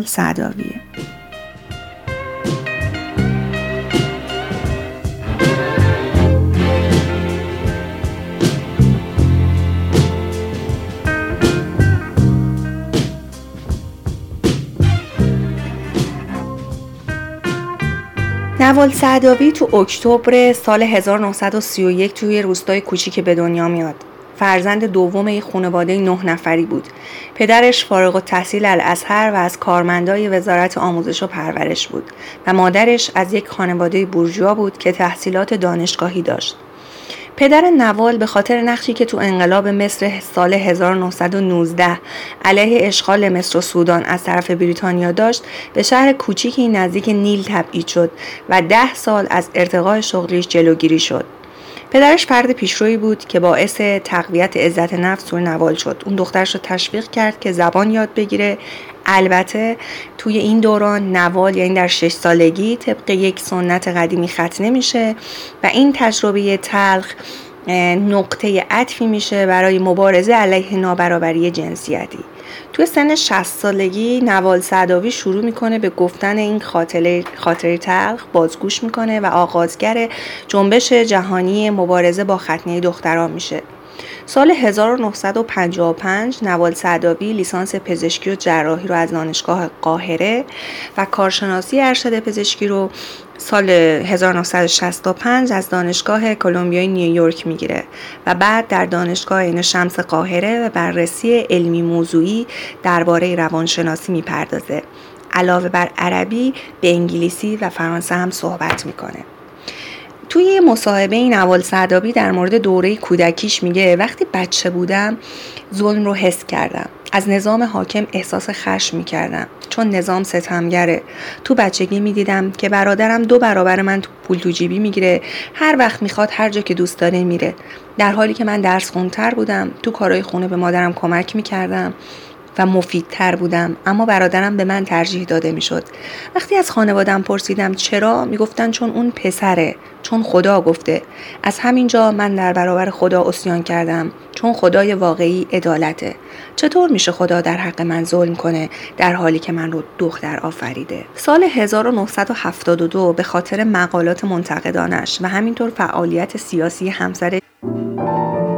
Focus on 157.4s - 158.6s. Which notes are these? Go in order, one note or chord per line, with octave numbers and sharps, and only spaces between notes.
A#2 G3 C4 E4
E3 A#3 D4 F4 G5
A5
A#5
F3 A3 D4 D5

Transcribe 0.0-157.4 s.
سعداویه. نوال سعداوی تو اکتبر سال 1931 توی روستای کوچیک به دنیا میاد. فرزند دوم یک خانواده نه نفری بود. پدرش فارغ و تحصیل الازهر و از کارمندای وزارت آموزش و پرورش بود و مادرش از یک خانواده بورژوا بود که تحصیلات دانشگاهی داشت. پدر نوال به خاطر نقشی که تو انقلاب مصر سال 1919 علیه اشغال مصر و سودان از طرف بریتانیا داشت به شهر کوچیکی نزدیک نیل تبعید شد و ده سال از ارتقای شغلیش جلوگیری شد. پدرش فرد پیشرویی بود که باعث تقویت عزت نفس توی نوال شد. اون دخترش رو تشویق کرد که زبان یاد بگیره. البته توی این دوران نوال یعنی در شش سالگی طبق یک سنت قدیمی ختنه میشه و این تجربه تلخ نقطه عطفی میشه برای مبارزه علیه نابرابری جنسیتی. توی سن 60 سالگی نوال سعداوی شروع می‌کنه به گفتن این خاطره, خاطره تلخ بازگوش می‌کنه و آغازگر جنبش جهانی مبارزه با ختنه دختران میشه. سال 1955 نوال سعداوی لیسانس پزشکی و جراحی رو از دانشگاه قاهره و کارشناسی ارشد پزشکی رو سال 1965 از دانشگاه کلمبیای نیویورک می‌گیره و بعد در دانشگاه این شمس قاهره و بررسی علمی موضوعی درباره روانشناسی می‌پردازه. علاوه بر عربی به انگلیسی و فرانسه هم صحبت می‌کنه. توی مصاحبه این اول سعدابی در مورد دوره کودکیش میگه وقتی بچه بودم ظلم رو حس کردم. از نظام حاکم احساس خشم می‌کردم چون نظام ستمگره. تو بچگی می‌دیدم که برادرم دو برابر من تو پول تو جیبی می‌گیره. هر وقت می‌خواد هر جا که دوست داره میره. در حالی که من درس خونتر بودم تو کارهای خونه به مادرم کمک می‌کردم و مفیدتر بودم. اما برادرم به من ترجیح داده می‌شد. وقتی از خانوادم پرسیدم چرا می‌گفتن چون اون پسره. چون خدا گفته از همینجا من در برابر خدا اسیان کردم چون خدای واقعی عدالته. چطور میشه خدا در حق من ظلم کنه در حالی که من رو دختر آفریده؟ سال 1972 به خاطر مقالات منتقدانش و همینطور فعالیت سیاسی همسر